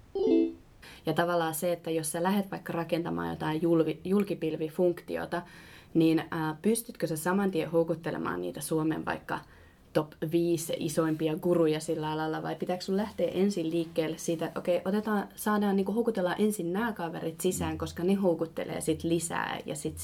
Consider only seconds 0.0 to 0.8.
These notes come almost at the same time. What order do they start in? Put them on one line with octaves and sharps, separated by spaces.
G4 F#4 A4 C4 E4